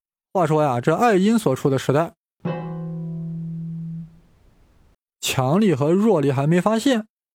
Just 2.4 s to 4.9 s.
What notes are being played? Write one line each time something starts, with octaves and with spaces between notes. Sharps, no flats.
E3 F#4 C5 B5 C6